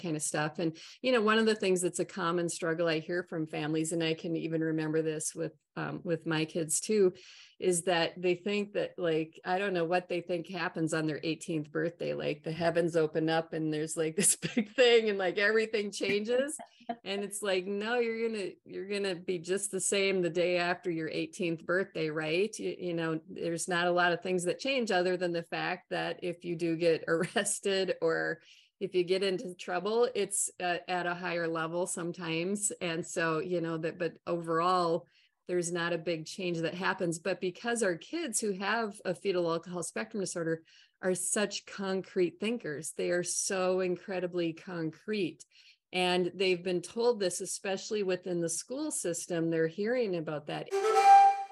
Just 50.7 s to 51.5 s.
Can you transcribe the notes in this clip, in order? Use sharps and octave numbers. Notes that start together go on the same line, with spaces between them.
G4
A4
G5